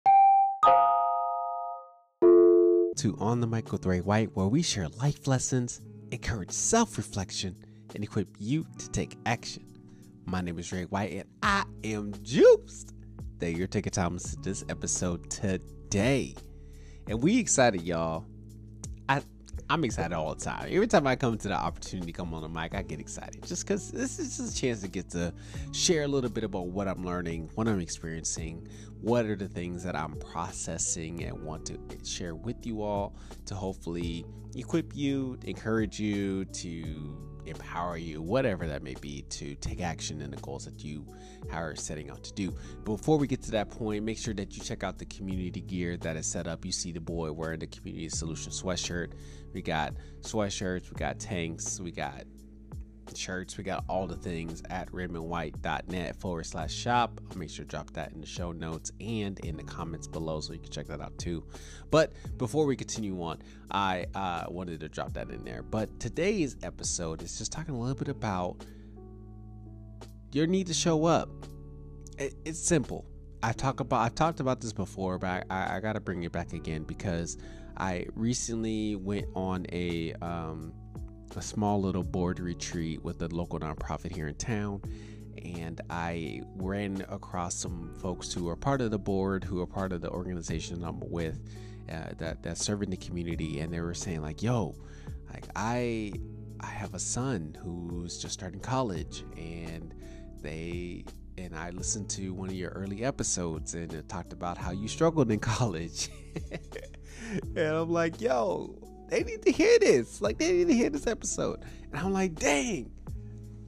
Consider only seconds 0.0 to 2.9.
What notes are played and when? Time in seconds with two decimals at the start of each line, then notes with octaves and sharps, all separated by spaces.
0.06 G5
0.63 C5 F5 G#5 A#5 D#6
2.22 F4 A4 E5